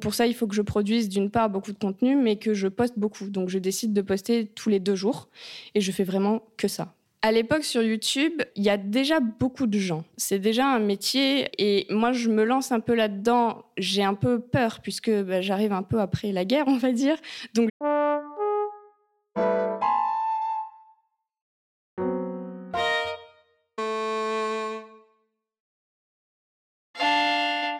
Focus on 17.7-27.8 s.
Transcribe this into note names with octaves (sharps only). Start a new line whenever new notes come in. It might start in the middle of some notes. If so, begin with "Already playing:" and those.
D4
G#4
G3 A3 E4 B4
G#5 A5 B5 C6
F#3 B3 C4
A#4 D#5 F5 C6
A3
D4 F5